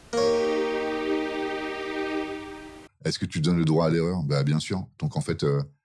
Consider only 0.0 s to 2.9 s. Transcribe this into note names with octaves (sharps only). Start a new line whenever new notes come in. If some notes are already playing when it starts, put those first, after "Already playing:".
A#3 D#4 G4 C#5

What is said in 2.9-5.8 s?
est-ce que tu donnes le droit à l'erreur? Bah bien sûr. Donc en fait, euh,